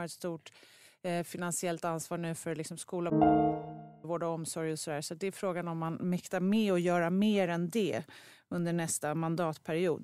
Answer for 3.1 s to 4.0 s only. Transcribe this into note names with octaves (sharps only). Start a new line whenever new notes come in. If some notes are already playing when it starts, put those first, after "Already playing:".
Already playing: D#3 A3 D#4
F5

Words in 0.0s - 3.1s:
har ett stort eh, finansiellt ansvar nu för liksom, skola,